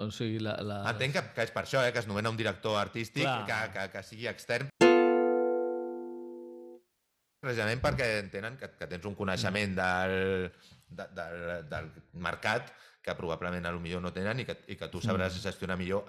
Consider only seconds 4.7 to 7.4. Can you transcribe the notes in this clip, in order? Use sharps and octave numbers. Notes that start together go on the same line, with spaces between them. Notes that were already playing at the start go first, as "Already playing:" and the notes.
B3 F4 A4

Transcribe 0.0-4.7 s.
o sigui, la, la... Entenc que, que és per això, eh? que es nomena un director artístic que, que, que sigui extern